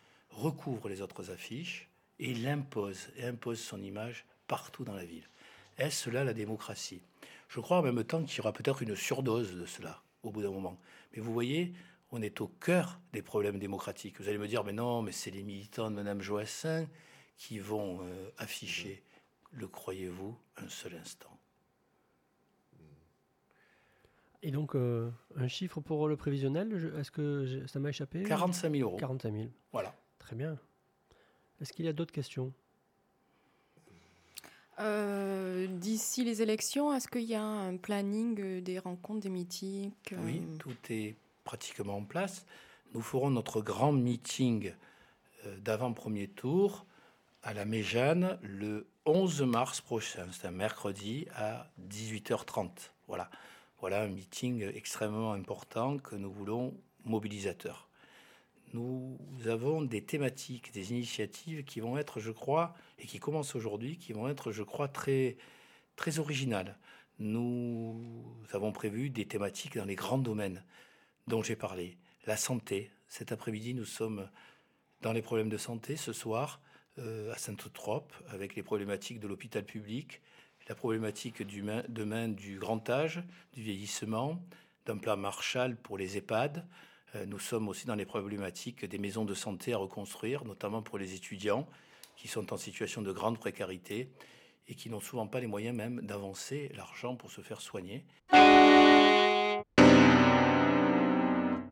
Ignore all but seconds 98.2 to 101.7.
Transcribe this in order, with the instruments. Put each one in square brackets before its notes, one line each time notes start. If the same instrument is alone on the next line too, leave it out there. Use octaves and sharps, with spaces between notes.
[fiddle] G#3 [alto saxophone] D4 [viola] F#4 [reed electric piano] F#5
[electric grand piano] F#2 C3 B3 C4 D4 D#4